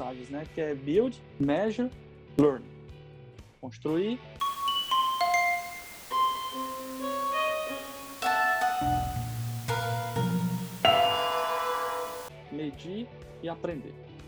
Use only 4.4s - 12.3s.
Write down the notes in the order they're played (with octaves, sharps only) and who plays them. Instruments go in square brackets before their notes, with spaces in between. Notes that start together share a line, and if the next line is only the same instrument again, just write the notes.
[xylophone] C#6
F#7
C6
F5
C7
[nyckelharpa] C6
C4
C#5
D#5
C#4
[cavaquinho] E5 F#5 A5
F#5 D#6
[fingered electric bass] E1 B1 D4
A#2
[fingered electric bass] A#2 [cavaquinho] A#4 B4 F5
[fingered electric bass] B2 F3 F#3 [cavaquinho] A#4
[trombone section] D3 E3 A#3 [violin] B4 [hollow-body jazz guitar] E5 F5 [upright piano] F7